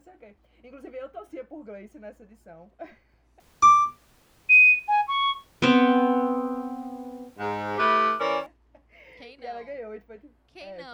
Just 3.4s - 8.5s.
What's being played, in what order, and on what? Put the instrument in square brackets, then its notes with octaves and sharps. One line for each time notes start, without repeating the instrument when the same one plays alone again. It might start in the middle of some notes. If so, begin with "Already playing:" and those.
[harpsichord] D6
[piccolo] D#7
G#5
C#6
[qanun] B3 C4
[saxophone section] G#2
A3 E4 G4 B4
E3 C#4 A#4 D5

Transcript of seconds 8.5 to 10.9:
Quem E ela não? ganhou, e foi, tipo, Quem é, não?